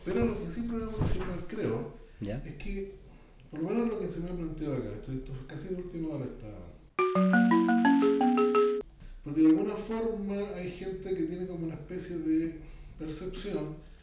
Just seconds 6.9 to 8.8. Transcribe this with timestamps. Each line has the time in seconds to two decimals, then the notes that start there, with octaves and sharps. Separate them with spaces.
6.99 F#4
7.15 F#3
7.33 A#3
7.51 E4
7.68 A#3
7.85 C#4
8.02 G#4
8.21 B3
8.38 G#4
8.55 G#4